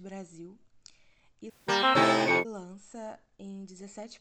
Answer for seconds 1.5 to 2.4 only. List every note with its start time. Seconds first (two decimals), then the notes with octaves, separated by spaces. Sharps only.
1.68 G3 A#3 A#5
1.83 C4 E6
1.95 A2 C3 D#4 E4
2.27 F2 C#7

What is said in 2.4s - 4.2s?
lança em 17